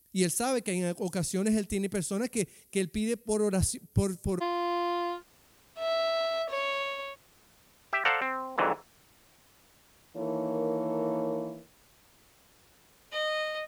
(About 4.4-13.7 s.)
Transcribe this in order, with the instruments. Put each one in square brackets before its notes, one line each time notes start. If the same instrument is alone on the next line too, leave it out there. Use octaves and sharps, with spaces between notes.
[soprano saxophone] F4
[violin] E5
C#5
[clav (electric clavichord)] G4 E5
A4 C5 D5 F5 F#5 A#5
C4
F2 G#2 D3 E3 F#3
[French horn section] D#3 E3 A#3 A4 A#4 C#5
[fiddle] D#5